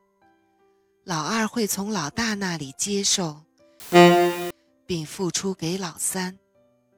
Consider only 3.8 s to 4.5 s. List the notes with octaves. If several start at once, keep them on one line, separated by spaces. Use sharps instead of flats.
F3